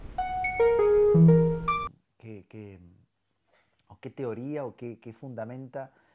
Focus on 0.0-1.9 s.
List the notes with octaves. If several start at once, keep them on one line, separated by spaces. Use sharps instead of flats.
F#5
C#7
A#4
G#4
E3
A#4
D6